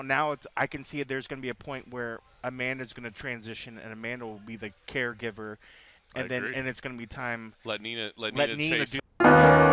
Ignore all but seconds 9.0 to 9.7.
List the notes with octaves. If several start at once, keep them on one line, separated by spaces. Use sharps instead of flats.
F4
D#2 B3 D#4
A#3 C#4